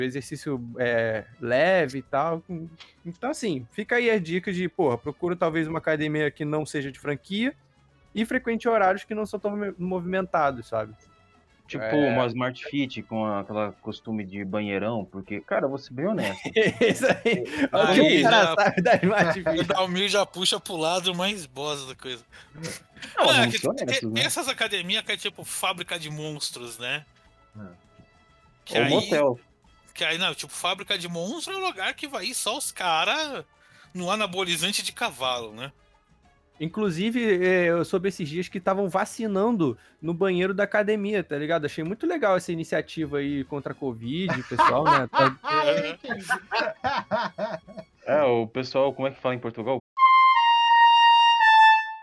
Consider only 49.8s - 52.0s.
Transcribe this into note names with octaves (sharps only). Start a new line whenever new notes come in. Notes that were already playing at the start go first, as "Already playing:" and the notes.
C6
A#5
A#5
A5